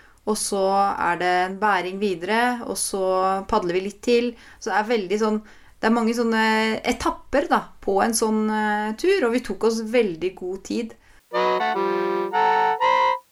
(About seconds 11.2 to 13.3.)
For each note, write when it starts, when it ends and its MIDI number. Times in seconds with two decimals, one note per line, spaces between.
11.34 11.56 54
11.34 11.56 71
11.34 11.56 75
11.60 11.72 57
11.60 11.72 78
11.75 12.27 53
11.75 12.27 55
12.33 12.72 69
12.33 12.72 78
12.33 12.72 82
12.81 13.11 72
12.81 13.11 82
12.81 13.11 83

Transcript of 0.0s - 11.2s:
Og så er det en bæring videre, og så padler vi litt til. Så det er veldig sånn Det er mange sånne etapper da, på en sånn uh, tur, og vi tok oss veldig god tid.